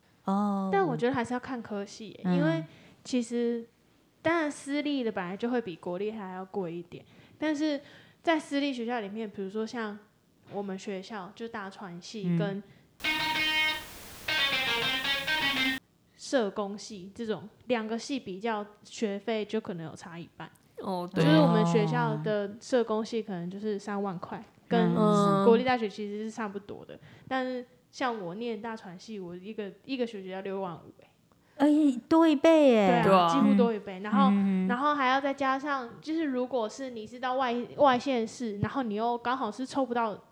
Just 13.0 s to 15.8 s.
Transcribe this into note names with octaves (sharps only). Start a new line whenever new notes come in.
D#4
D#4
D#4
D#4
C#4
C4
A#3
C4
C#4
D#4
C#4
C4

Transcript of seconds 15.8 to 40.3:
社工系这种两个系比较，学费就可能有差一半。哦，对，就是我们学校的社工系可能就是三万块，跟嗯国立大学其实是差不多的。但是像我念大传系，我一个一个学期要六万五、欸，哎，多一倍对耶！对啊几乎多一倍。然后，然后还要再加上，就是如果是你是到外外县市，然后你又刚好是抽不到